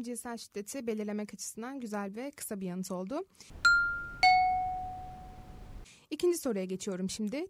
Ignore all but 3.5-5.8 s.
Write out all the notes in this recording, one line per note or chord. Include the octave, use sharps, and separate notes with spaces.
F6
F#5